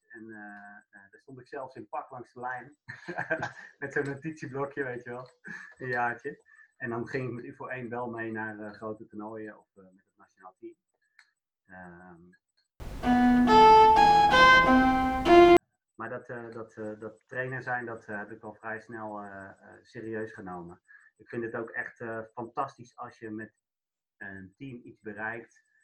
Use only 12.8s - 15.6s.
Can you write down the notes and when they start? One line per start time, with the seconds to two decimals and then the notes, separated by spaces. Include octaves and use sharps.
13.03 B3
13.47 A4
13.97 G#5
14.31 C5
14.66 C4
15.25 F4